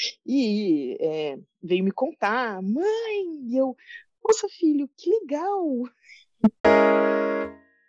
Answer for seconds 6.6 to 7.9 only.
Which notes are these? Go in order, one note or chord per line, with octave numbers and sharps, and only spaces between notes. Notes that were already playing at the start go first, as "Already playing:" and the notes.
G#3 C#4 E4 G#4 A#4 D#5